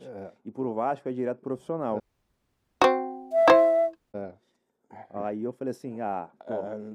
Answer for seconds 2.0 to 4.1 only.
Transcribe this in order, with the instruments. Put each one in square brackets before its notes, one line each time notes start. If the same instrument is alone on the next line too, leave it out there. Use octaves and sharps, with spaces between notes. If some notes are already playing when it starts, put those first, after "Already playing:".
[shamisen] C4 F#4
[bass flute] E5
[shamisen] E4 C5